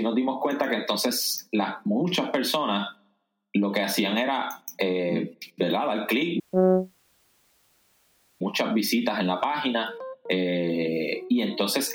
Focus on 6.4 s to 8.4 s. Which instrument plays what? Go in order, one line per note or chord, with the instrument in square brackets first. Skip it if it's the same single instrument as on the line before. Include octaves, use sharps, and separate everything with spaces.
[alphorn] F#3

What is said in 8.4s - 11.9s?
muchas visitas en la página. Eh, y entonces